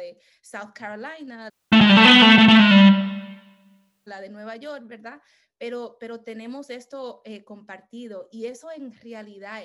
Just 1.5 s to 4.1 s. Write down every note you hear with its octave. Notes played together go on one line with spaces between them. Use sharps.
A3
G#3
G3
A3
B3
A3
A3
A3
G#3
G3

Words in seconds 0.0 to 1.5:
de South Carolina,